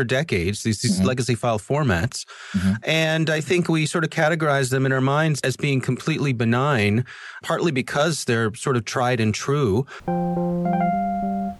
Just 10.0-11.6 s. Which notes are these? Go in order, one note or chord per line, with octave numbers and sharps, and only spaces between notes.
F3 G5
F3
G3 F5
G5
F5
G3
G3